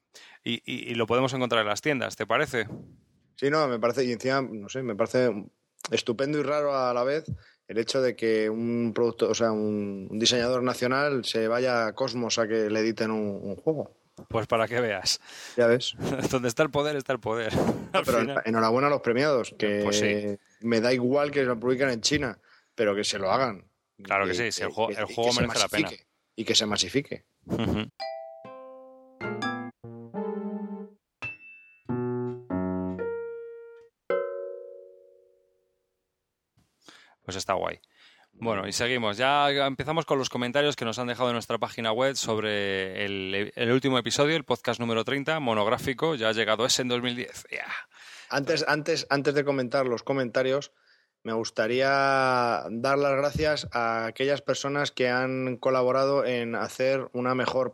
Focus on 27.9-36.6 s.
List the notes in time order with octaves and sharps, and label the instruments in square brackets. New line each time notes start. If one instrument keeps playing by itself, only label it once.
[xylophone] E5 G5
[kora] C4
[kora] A#2 A3 [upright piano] G#3 F6 C7
[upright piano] B3 E6 [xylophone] G5 D6 G#6
[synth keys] A#2
G3 G#3 A4
[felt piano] E7
B2
F#2
A#4
[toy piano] F#4 A#4 B4 C#5